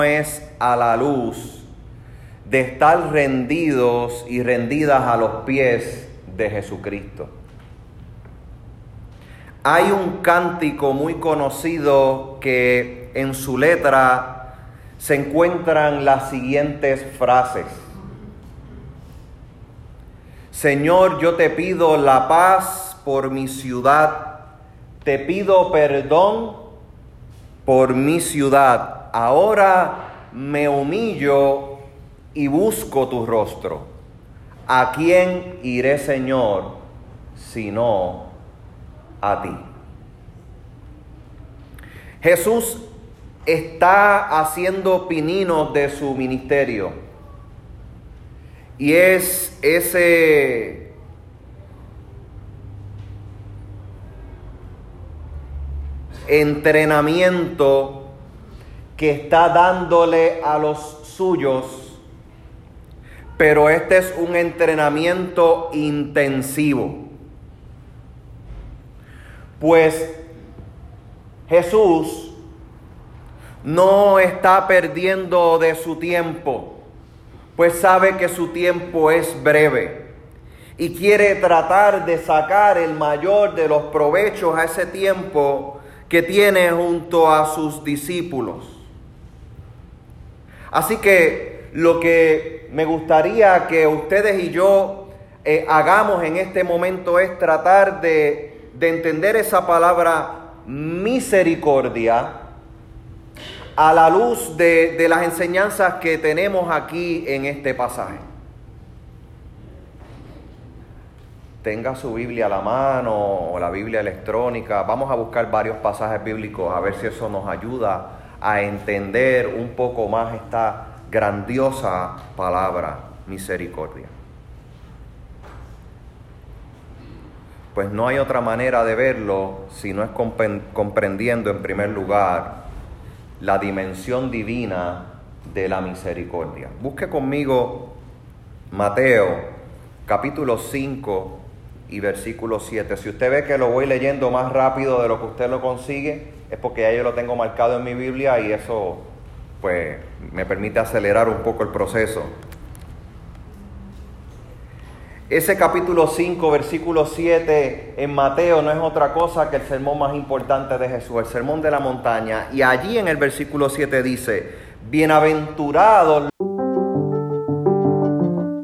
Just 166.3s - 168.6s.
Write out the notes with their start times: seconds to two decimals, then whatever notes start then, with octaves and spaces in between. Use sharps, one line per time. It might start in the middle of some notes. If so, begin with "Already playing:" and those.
166.40 G3
166.58 C4
166.76 G3
166.95 D3
167.12 A4
167.30 A4
167.48 D3
167.66 G3
167.85 D3
168.02 D4
168.19 F3
168.37 D4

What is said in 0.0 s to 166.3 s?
es a la luz de estar rendidos y rendidas a los pies de Jesucristo. Hay un cántico muy conocido que en su letra se encuentran las siguientes frases. Señor, yo te pido la paz por mi ciudad, te pido perdón por mi ciudad. Ahora me humillo y busco tu rostro. ¿A quién iré, Señor, sino a ti? Jesús está haciendo pininos de su ministerio. Y es ese entrenamiento que está dándole a los suyos, pero este es un entrenamiento intensivo. Pues Jesús no está perdiendo de su tiempo, pues sabe que su tiempo es breve y quiere tratar de sacar el mayor de los provechos a ese tiempo que tiene junto a sus discípulos. Así que lo que me gustaría que ustedes y yo eh, hagamos en este momento es tratar de, entender esa palabra misericordia a la luz de, de las enseñanzas que tenemos aquí en este pasaje. tenga su Biblia a la mano o la Biblia electrónica. Vamos a buscar varios pasajes bíblicos a ver si eso nos ayuda a entender un poco más esta grandiosa palabra, misericordia. Pues no hay otra manera de verlo si no es comprendiendo en primer lugar la dimensión divina de la misericordia. Busque conmigo Mateo capítulo 5 y versículo 7. Si usted ve que lo voy leyendo más rápido de lo que usted lo consigue, es porque ya yo lo tengo marcado en mi Biblia y eso pues me permite acelerar un poco el proceso. Ese capítulo 5, versículo 7 en Mateo no es otra cosa que el sermón más importante de Jesús, el sermón de la montaña. Y allí en el versículo 7 dice, bienaventurados